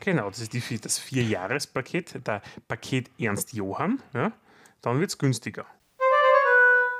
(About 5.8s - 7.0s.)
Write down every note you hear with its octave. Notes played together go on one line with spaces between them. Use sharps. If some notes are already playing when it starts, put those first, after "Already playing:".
C5
D5
C5
C#5
B4